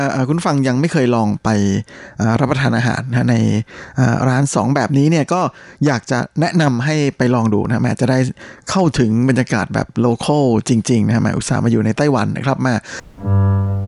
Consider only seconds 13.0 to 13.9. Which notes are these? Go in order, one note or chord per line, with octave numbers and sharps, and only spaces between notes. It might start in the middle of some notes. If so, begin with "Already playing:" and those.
G2